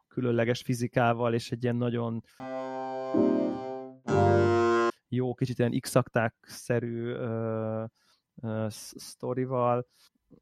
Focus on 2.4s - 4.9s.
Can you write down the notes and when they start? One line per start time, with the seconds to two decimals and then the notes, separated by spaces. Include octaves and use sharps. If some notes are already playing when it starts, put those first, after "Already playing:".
Already playing: C3
3.14 A#2 G3 C4 D#4
4.07 G2 A#2 D3 G#3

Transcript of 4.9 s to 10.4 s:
jó, kicsit ilyen x szerű uh, uh, sztorival.